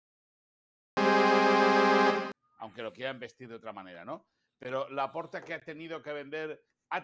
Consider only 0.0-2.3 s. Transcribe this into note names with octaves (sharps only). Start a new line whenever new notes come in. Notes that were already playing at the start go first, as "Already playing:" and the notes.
G3 G#3 C4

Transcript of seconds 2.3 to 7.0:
aunque lo quieran vestir de otra manera, ¿no? Pero la aporta que ha tenido que vender, ha